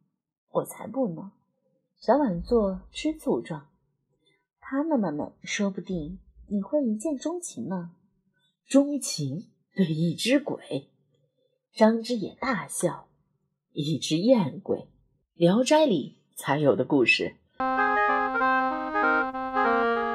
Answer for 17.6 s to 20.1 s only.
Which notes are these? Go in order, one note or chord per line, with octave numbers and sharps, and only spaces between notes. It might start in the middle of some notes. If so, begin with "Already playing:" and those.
Already playing: C4
G#4 C5
D#5
C4 D5
A#4
C4 C5
D#4
G#4
C4 A#4
C4
G#4
A#3 A#4
G#4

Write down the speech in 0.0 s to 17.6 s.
我才不呢。”小婉做吃醋状，她那么美，说不定你会一见钟情呢。钟情对一只鬼，张之也大笑。一只艳鬼，《聊斋》里才有的故事。